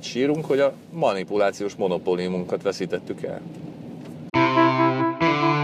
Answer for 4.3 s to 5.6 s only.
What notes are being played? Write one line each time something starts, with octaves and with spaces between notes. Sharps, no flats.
C3 E4
E4
E4
E4
E3 E4
D3
E4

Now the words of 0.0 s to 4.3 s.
sírunk, hogy a manipulációs monopóliumunkat veszítettük el.